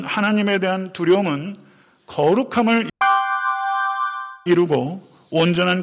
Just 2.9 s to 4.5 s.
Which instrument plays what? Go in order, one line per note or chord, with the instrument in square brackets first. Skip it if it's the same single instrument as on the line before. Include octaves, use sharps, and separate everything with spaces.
[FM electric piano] G5 C6 D6 F#6 G6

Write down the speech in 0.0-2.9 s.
하나님에 대한 두려움은 거룩함을